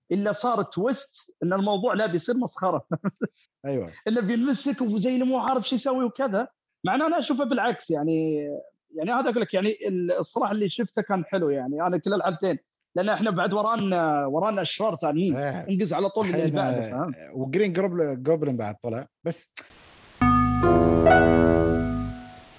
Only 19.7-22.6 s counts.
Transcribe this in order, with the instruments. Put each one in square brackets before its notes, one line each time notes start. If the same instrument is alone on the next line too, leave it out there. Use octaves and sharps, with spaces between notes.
[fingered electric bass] G#1 [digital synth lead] B3
[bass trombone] E2 [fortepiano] F4
[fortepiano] E5 F#5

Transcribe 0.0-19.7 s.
إلا صار تويست إن الموضوع لا بيصير مسخرة. أيوه. الا بينمسك وزي اللي مو عارف شو يسوي وكذا. مع ان أنا أشوفه بالعكس يعني يعني هذا أقول لك يعني الصراحة اللي شفته كان حلو يعني أنا كل العبتين لأن إحنا بعد ورانا ورانا أشرار ثانيين إيه. انقز على طول اللي بعده فاهم؟ وجرين جوبلin بعد طلع بس